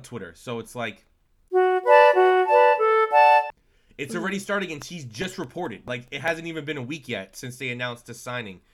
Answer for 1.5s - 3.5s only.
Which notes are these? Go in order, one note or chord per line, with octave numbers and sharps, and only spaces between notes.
F#4
B4 D5 A5
F#4
B4 D5 A5
A4
D5 F#5 A5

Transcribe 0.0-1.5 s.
Twitter. So it's like